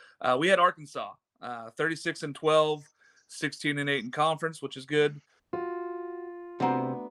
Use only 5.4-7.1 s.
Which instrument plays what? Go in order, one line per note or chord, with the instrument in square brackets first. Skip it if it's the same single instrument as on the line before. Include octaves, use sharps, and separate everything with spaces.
[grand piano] F4 [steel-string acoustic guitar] F#4
[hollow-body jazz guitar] C3 C4 [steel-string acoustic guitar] A3 B3 D4 [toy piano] F#4 F#5 A#5